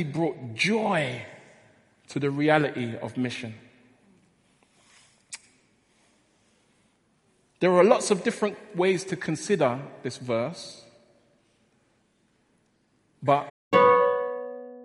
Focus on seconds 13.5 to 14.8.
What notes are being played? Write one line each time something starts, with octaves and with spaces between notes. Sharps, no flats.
B3 C#5